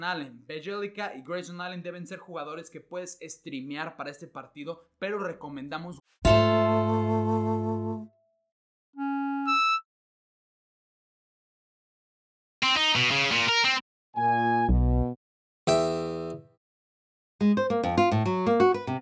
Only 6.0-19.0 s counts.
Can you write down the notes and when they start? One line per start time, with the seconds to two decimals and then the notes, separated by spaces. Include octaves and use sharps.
6.25 G#2 A3 F4 A4 C5 E5
8.96 C#4
9.48 E6
12.63 C4
12.77 D#4
12.96 B2
13.11 C#3
13.31 A#2
13.48 A#4
13.64 C4
14.16 A#2 G#5
14.69 B1 B2
15.67 E2 E5 G5
17.41 G#3
17.57 C5
17.70 A#3
17.83 F2
17.97 F4
18.11 A2
18.25 F#3
18.46 A#3
18.60 F#4
18.74 B4
18.87 C3